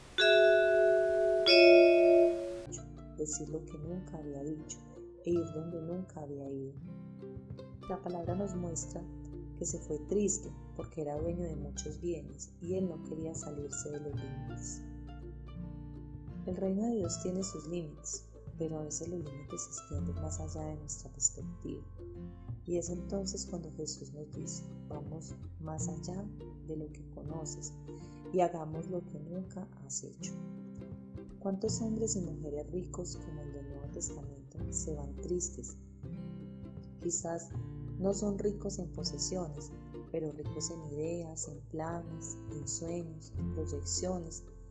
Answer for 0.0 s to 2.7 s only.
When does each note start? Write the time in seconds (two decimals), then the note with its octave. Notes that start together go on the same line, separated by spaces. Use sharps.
0.18 F#4 G#4 E5
1.46 F4 C#5 D#5 E5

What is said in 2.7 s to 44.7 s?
hecho, decir lo que nunca había dicho e ir donde nunca había ido. La palabra nos muestra que se fue triste porque era dueño de muchos bienes y él no quería salirse de los límites. El reino de Dios tiene sus límites, pero a veces los límites se extienden más allá de nuestra perspectiva. Y es entonces cuando Jesús nos dice, vamos más allá de lo que conoces y hagamos lo que nunca has hecho. ¿Cuántos hombres y mujeres ricos como el del Nuevo Testamento se van tristes? Quizás no son ricos en posesiones, pero ricos en ideas, en planes, en sueños, en proyecciones,